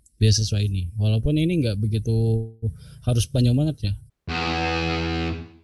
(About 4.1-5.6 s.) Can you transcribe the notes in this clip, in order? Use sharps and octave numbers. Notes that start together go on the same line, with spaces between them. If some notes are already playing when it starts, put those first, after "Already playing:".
E2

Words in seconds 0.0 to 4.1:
beasiswa ini. Walaupun ini nggak begitu harus panjang banget ya,